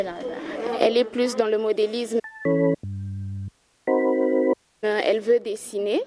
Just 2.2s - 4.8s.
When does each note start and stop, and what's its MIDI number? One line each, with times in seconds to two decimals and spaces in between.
2.24 2.44 81
2.45 2.74 52
2.45 2.74 61
2.45 2.74 69
2.45 2.74 73
2.45 2.74 83
2.83 3.48 43
3.87 4.53 60
3.87 4.53 63
3.87 4.53 66
3.87 4.53 70
3.87 4.53 72
3.87 4.53 83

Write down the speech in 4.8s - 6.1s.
Elle veut dessiner.